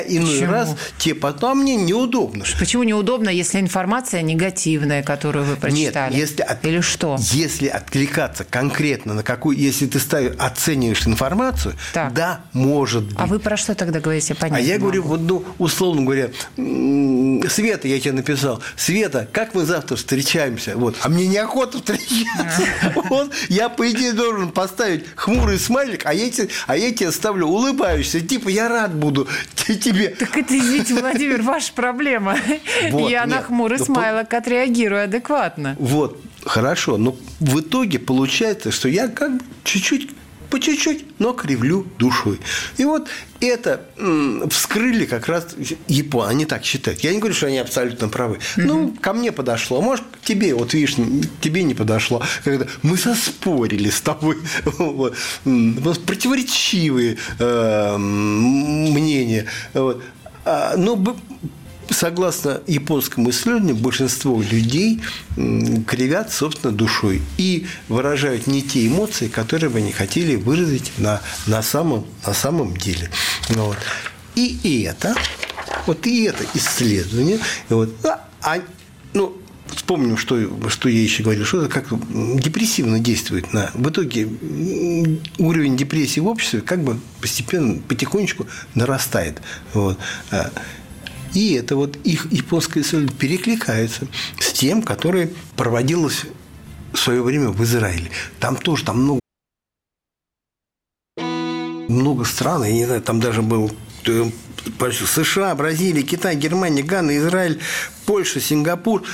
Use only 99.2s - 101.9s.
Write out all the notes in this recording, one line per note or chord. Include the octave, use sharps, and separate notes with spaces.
E3 B3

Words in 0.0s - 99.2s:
иной Почему? раз те потом мне неудобно. Почему неудобно, если информация негативная, которую вы прочитали? Нет, если от- Или что? Если откликаться конкретно на какую, если ты ставишь, оцениваешь информацию, Так. да, может быть. А вы про что тогда говорите? Понять А я не говорю, могу. вот, ну, условно говоря, Света, я тебе написал, Света, как мы завтра встречаемся? Вот. А мне неохота встречаться. Вот. Я, по идее, должен поставить хмурый смайлик, а я, те- а я тебе ставлю улыбающийся. Типа, я рад буду те- тебе. Так это, извините, Владимир, ваша проблема. Вот, я на хмурый ну, смайлик отреагирую адекватно. Вот, хорошо. Но в итоге получается, что я как бы чуть-чуть по чуть-чуть, но кривлю душой. И вот это вскрыли как раз япон, они так считают. Я не говорю, что они абсолютно правы. Ну, ко мне подошло. Может, к тебе, вот видишь, тебе не подошло. Когда мы соспорили с тобой. Вот. Противоречивые э, мнения. Вот. А, Но согласно японскому исследованию, большинство людей кривят, собственно, душой и выражают не те эмоции, которые бы они хотели выразить на, на, самом, на самом деле. Вот. И, и это, вот и это исследование, и вот, а, а, ну, вспомним, что, что я еще говорил, что это как депрессивно действует на... В итоге уровень депрессии в обществе как бы постепенно, потихонечку нарастает. Вот. И это вот их японское исследование перекликается с тем, которое проводилось в свое время в Израиле. Там тоже там много,